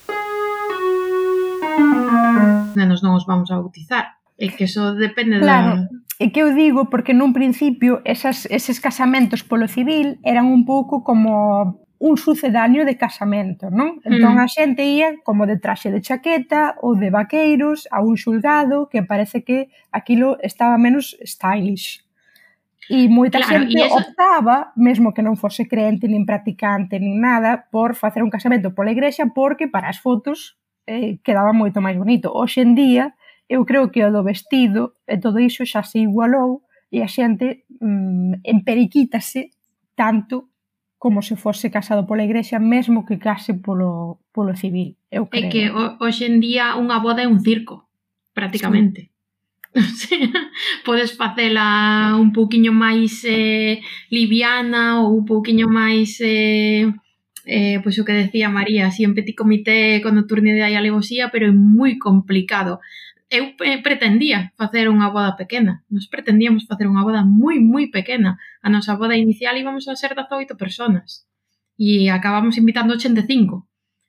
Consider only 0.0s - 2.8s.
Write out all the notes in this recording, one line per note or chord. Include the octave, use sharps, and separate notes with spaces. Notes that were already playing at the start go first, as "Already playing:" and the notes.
G#4
F#4
D#4
D4
B3
A#3
A#3
G#3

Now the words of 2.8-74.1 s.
nenos non os vamos a bautizar. E que eso depende claro. da E que eu digo porque nun principio esas, eses casamentos polo civil eran un pouco como un sucedáneo de casamento, non? Entón mm. a xente ía como de traxe de chaqueta ou de vaqueiros a un xulgado que parece que aquilo estaba menos stylish. E moita claro, xente eso... optaba, mesmo que non fose creente, nin practicante, nin nada, por facer un casamento pola igrexa porque para as fotos eh, quedaba moito máis bonito. Hoxe en día, eu creo que o do vestido e todo iso xa se igualou e a xente mm, emperiquítase tanto como se fose casado pola igrexa, mesmo que case polo, polo civil, eu creo. É que hoxe en día unha boda é un circo, prácticamente. Sí. O sea, podes facela un pouquiño máis eh, liviana ou un pouquiño máis eh, eh, pois o que decía María, así en petit comité con nocturnidade e alevosía, pero é moi complicado eu eh, pretendía facer unha boda pequena. Nos pretendíamos facer unha boda moi, moi pequena. A nosa boda inicial íbamos a ser 18 personas. E acabamos invitando 85.